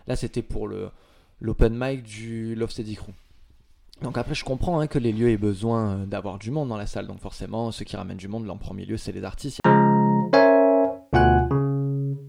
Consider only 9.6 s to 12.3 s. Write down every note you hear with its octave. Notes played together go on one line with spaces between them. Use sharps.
C#3 F3 G#3 A#5
C#4 A#4 C5 C#5 E5 G#5
D2 B2 F4 F#5 G#5 F#6
C#3